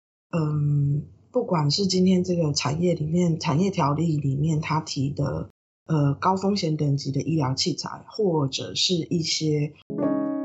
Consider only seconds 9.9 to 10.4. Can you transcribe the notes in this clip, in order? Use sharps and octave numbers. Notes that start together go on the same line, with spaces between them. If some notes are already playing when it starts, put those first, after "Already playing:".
Already playing: C#3 E3 G#3
D4
C#4 D#4